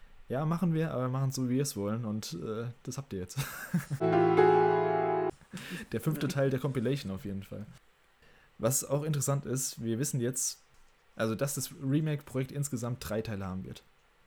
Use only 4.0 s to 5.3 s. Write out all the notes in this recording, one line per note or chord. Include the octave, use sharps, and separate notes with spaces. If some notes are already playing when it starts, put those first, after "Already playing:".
Already playing: A2 E3 E4 F#4
F4 G4
F#4 G#4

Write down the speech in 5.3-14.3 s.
der fünfte Teil der Compilation auf jeden Fall. Was auch interessant ist, wir wissen jetzt, also dass das Remake-Projekt insgesamt drei Teile haben wird.